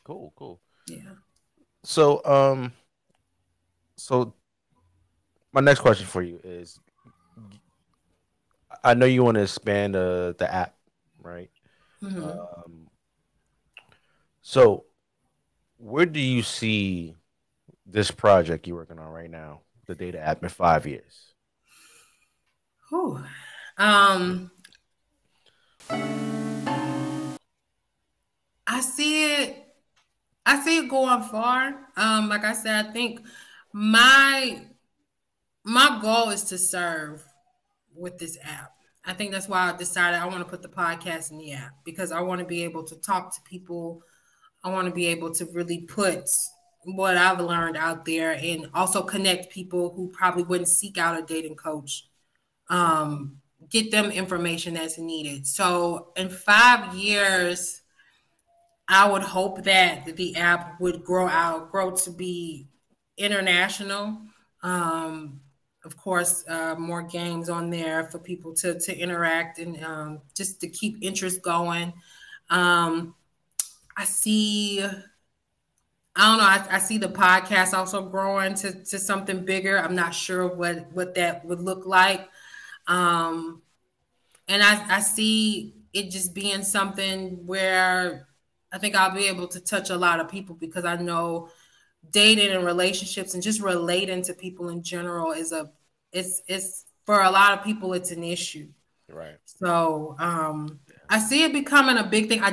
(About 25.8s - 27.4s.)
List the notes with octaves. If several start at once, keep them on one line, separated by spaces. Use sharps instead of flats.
C#3 A3 D4 G4 E5 F#5
C3 F#3 D#4 F4 A5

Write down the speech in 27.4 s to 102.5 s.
I see it. I see it going far. Um, like I said, I think my my goal is to serve with this app. I think that's why I decided I want to put the podcast in the app because I want to be able to talk to people. I want to be able to really put what I've learned out there and also connect people who probably wouldn't seek out a dating coach um, get them information that's needed. So in five years, I would hope that the app would grow out, grow to be international. Um, of course, uh, more games on there for people to to interact and um, just to keep interest going. Um, I see. I don't know. I, I see the podcast also growing to, to something bigger. I'm not sure what what that would look like. Um, and I, I see it just being something where I think I'll be able to touch a lot of people because I know dating and relationships and just relating to people in general is a it's it's for a lot of people it's an issue. Right. So um, I see it becoming a big thing. I